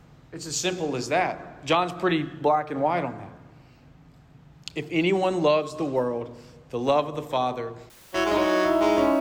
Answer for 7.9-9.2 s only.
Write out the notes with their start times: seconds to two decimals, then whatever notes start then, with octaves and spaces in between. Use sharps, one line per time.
8.14 F#3 E4
8.25 G#3
8.31 D#4
8.37 F#3
8.64 E4
8.80 G#3 D#4
8.97 C#4